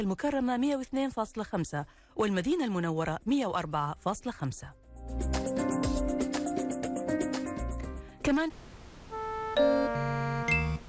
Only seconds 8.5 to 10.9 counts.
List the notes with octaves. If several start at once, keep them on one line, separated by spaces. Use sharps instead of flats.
A4
A#3 C#4 C5 D5
C#3
D2 D#3 C7 E7